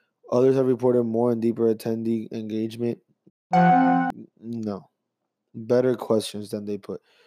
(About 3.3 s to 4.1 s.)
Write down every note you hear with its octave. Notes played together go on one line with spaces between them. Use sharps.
F3 F#5
C4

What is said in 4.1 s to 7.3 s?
No, better questions than they put.